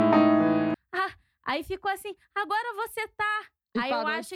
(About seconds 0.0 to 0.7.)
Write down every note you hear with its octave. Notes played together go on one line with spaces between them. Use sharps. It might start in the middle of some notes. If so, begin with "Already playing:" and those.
Already playing: A2 G#3 D#4 E4
A2 D#4
E3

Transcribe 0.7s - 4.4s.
Ah, aí ficou assim, agora você tá. E aí eu parou de acho que.